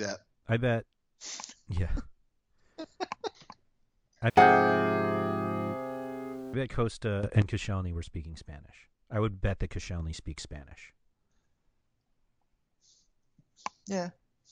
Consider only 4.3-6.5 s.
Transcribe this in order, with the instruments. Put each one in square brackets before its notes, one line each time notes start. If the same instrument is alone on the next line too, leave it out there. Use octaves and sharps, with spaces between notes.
[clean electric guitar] G#2 F3 C4 [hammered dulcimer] C3 G5 [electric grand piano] G#4 [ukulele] F#5